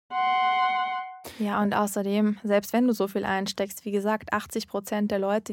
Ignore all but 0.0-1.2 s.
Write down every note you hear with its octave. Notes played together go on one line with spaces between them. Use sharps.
F#5 C6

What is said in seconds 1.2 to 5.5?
Ja, und außerdem, selbst wenn du so viel einsteckst, wie gesagt, 80 Prozent der Leute,